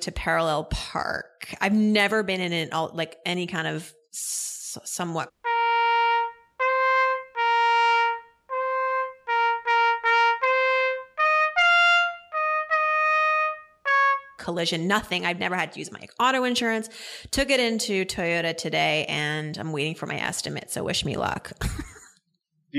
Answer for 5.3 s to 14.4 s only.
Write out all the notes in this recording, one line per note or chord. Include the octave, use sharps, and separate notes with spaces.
A#4
C5
A#4
C5
A#4
A#4
A#4
C5
D#5
F5
D#5
D#5
C#5